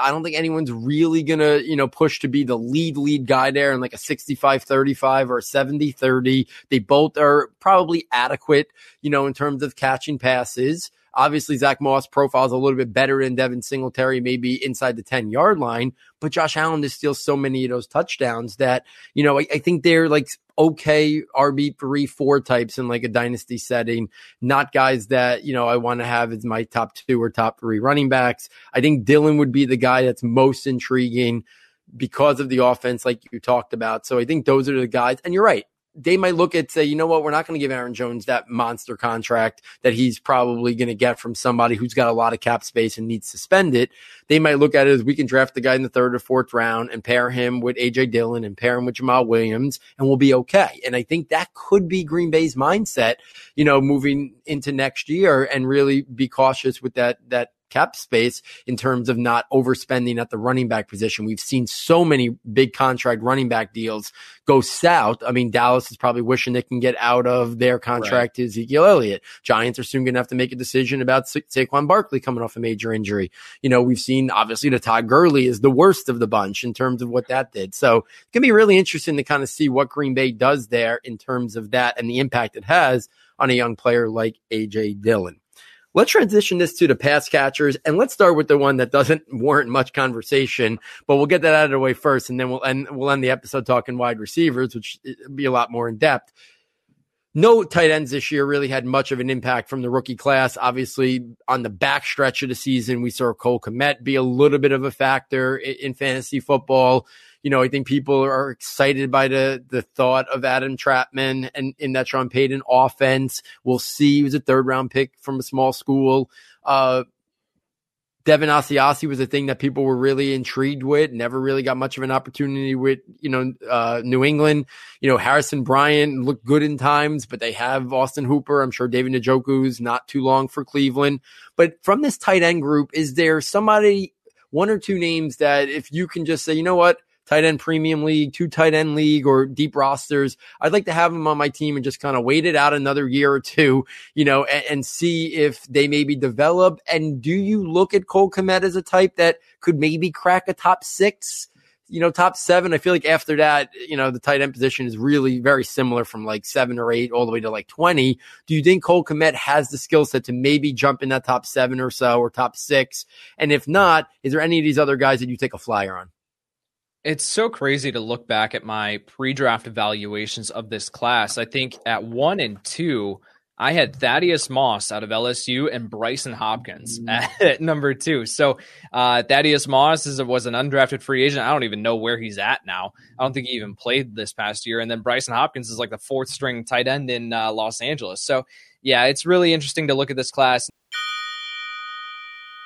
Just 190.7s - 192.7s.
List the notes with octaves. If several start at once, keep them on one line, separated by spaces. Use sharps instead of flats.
D#6 F#6 A#6 D7 G7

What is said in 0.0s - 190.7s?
I don't think anyone's really to, you know, push to be the lead, lead guy there in like a 65 35 or 70 30. They both are probably adequate, you know, in terms of catching passes. Obviously, Zach Moss profiles a little bit better than Devin Singletary, maybe inside the 10 yard line, but Josh Allen is still so many of those touchdowns that, you know, I, I think they're like okay RB three, four types in like a dynasty setting, not guys that, you know, I want to have as my top two or top three running backs. I think Dillon would be the guy that's most intriguing because of the offense, like you talked about. So I think those are the guys. And you're right. They might look at say, you know what, we're not going to give Aaron Jones that monster contract that he's probably going to get from somebody who's got a lot of cap space and needs to spend it. They might look at it as we can draft the guy in the third or fourth round and pair him with AJ Dillon and pair him with Jamaal Williams and we'll be okay. And I think that could be Green Bay's mindset, you know, moving into next year and really be cautious with that, that cap space in terms of not overspending at the running back position. We've seen so many big contract running back deals go south. I mean, Dallas is probably wishing they can get out of their contract right. to Ezekiel Elliott. Giants are soon going to have to make a decision about Sa- Saquon Barkley coming off a major injury. You know, we've seen obviously the Todd Gurley is the worst of the bunch in terms of what that did. So it can be really interesting to kind of see what Green Bay does there in terms of that and the impact it has on a young player like AJ Dillon. Let's transition this to the pass catchers and let's start with the one that doesn't warrant much conversation, but we'll get that out of the way first and then we'll end, we'll end the episode talking wide receivers, which eh, be a lot more in depth. No tight ends this year really had much of an impact from the rookie class. Obviously, on the back stretch of the season, we saw Cole Kmet be a little bit of a factor in, in fantasy football you know, I think people are excited by the the thought of Adam Trautman and in that Sean Payton offense. We'll see. He was a third round pick from a small school. Uh, Devin Asiasi was a thing that people were really intrigued with. Never really got much of an opportunity with, you know, uh, New England. You know, Harrison Bryant looked good in times, but they have Austin Hooper. I'm sure David Njoku's not too long for Cleveland. But from this tight end group, is there somebody, one or two names that if you can just say, you know what, tight end premium league, two tight end league, or deep rosters. I'd like to have them on my team and just kind of wait it out another year or two, you know, and, and see if they maybe develop. And do you look at Cole Kmet as a type that could maybe crack a top six? you know, top seven. I feel like after that, you know, the tight end position is really very similar from like seven or eight all the way to like 20. Do you think Cole Kmet has the skill set to maybe jump in that top seven or so or top six? And if not, is there any of these other guys that you take a flyer on? It's so crazy to look back at my pre draft evaluations of this class. I think at one and two, I had Thaddeus Moss out of LSU and Brycen Hopkins mm. at number two. So uh, Thaddeus Moss is, was an undrafted free agent. I don't even know where he's at now. I don't think he even played this past year. And then Brycen Hopkins is like the fourth string tight end in uh, Los Angeles. So yeah, it's really interesting to look at this class.